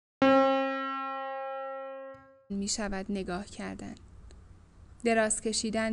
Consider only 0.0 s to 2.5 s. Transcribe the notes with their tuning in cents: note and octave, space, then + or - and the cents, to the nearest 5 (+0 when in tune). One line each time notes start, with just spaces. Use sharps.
C4 +45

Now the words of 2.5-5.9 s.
می شود نگاه کردن. دراز کشیدن